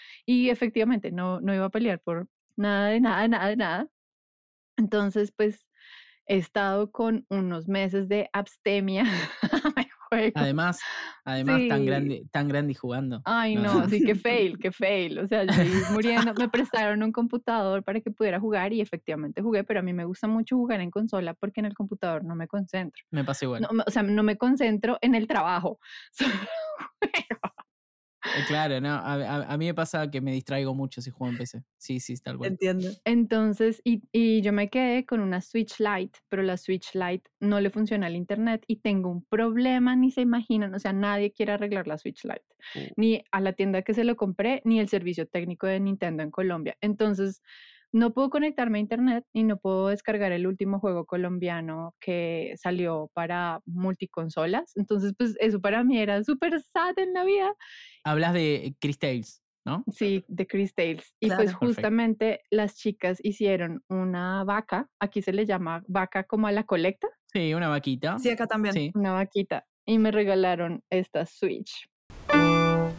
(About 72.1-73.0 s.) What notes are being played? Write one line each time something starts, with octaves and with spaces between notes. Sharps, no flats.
E3 D4 D5 D6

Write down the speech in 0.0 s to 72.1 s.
Y efectivamente, no, no iba a pelear por nada, de nada, de nada, de nada. Entonces, pues he estado con unos meses de abstemia. juego. Además, además tan grande, tan grande y jugando. Ay, No. no, sí, que fail, que fail. O sea, yo ahí muriendo, me prestaron un computador para que pudiera jugar y efectivamente jugué, pero a mí me gusta mucho jugar en consola porque en el computador no me concentro. Me pasa igual. No, o sea, no me concentro en el trabajo. Solo juego. Eh, Claro, no. A, a- a mí me pasa que me distraigo mucho si juego en PC. Sí, sí, tal cual. Entiendo. Entonces, y, y yo me quedé con una Switch Lite, pero la Switch Lite no le funciona al internet y tengo un problema, ni se imaginan, o sea, nadie quiere arreglar la Switch Lite, Uh. ni a la tienda que se lo compré, ni el servicio técnico de Nintendo en Colombia. Entonces, no puedo conectarme a internet y no puedo descargar el último juego colombiano que salió para multiconsolas. Entonces, pues eso para mí era súper sad en la vida. Hablas de Chris Tales, ¿no? Sí, de Chris Tales. Y Claro. pues Perfecto. justamente las chicas hicieron una vaca, aquí se le llama vaca como a la colecta, Sí, una vaquita. Sí, acá también. Sí. una vaquita, y me regalaron esta Switch.